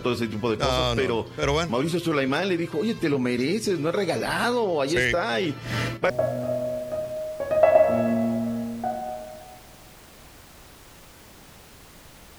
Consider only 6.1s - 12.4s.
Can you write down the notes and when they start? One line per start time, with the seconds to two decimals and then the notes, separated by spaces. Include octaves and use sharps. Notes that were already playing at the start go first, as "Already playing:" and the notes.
Already playing: B2
6.19 C#5 E5
6.43 D#5
6.92 D#5
7.40 C#5
7.51 D#5
7.63 C#5 E5
7.75 C#5 E5
7.88 A#2
8.84 D#5 F#5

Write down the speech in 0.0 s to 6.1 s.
todo ese tipo de cosas, No, no, pero, pero bueno. Mauricio Sulaimán le dijo, oye, te lo mereces, no es regalado, ahí Sí. está, y va